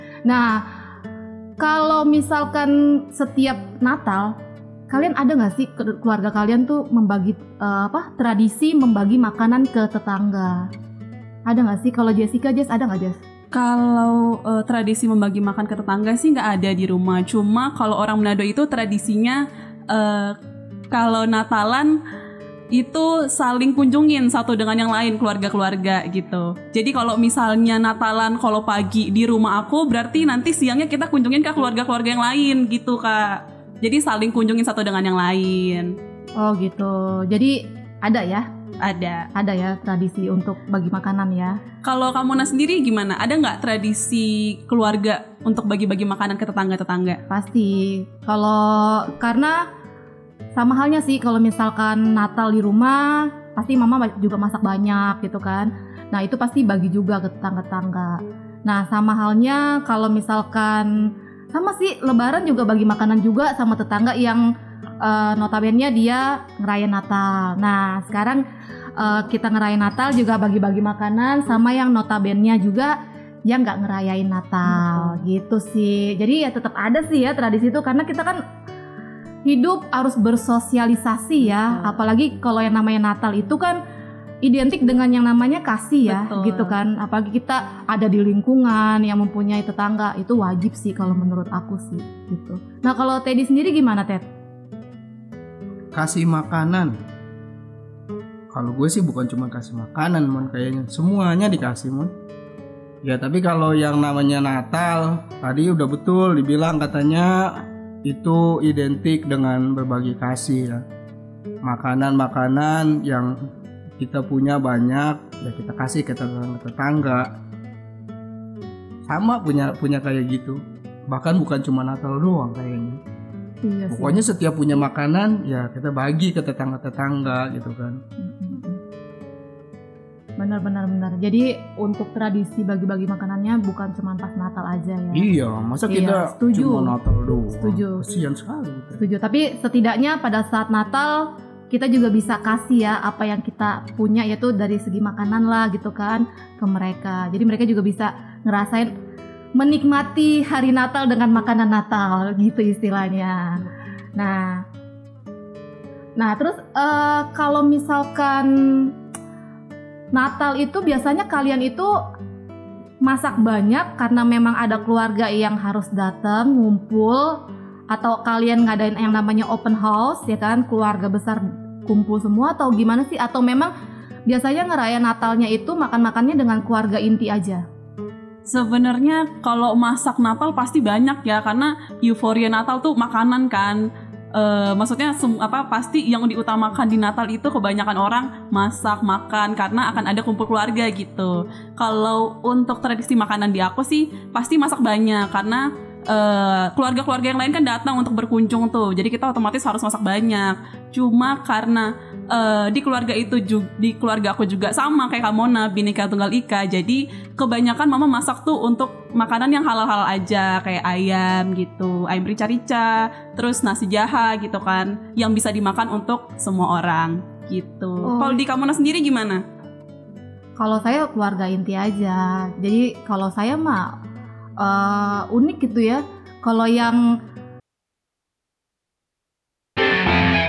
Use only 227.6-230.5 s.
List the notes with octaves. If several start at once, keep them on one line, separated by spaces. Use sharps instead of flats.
C4 D4 G4 A4
F#2 A6
F2 B3 E4
G2 C3
E5 G#5